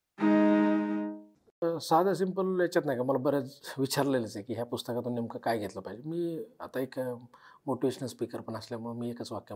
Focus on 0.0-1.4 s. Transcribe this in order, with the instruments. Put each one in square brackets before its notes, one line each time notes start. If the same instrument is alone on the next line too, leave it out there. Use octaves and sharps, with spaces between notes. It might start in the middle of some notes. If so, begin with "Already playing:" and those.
[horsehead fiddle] G#3 D#4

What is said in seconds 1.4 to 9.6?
साधं सिंपल याच्यात नाही का? मला बऱ्याच विचारलेलंच आहे की ह्या पुस्तकातून नेमकं काय घेतलं पाहिजे? मी आता एक मोटिवेशनल स्पीकर पण असल्यामुळं मी एकच वाक्य